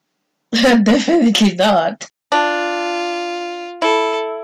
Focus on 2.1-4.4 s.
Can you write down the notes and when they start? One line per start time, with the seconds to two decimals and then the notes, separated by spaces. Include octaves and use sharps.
2.31 D4 F4
3.81 E4 A4